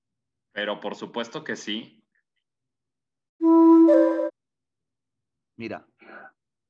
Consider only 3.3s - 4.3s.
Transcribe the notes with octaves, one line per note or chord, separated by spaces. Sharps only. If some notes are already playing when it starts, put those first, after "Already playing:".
E4
D5
C5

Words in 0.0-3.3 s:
Pero por supuesto que sí.